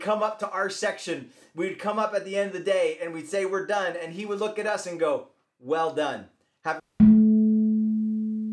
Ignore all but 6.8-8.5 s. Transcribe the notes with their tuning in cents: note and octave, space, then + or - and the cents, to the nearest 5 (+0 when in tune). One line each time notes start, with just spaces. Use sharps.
A3 -25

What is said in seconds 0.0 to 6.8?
come up to our section. We'd come up at the end of the day and we'd say, We're done. And he would look at us and go, Well done. Have